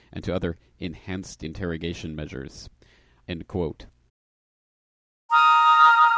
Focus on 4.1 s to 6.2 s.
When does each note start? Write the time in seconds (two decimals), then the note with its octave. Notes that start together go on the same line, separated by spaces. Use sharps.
5.32 A#5 D#6 F6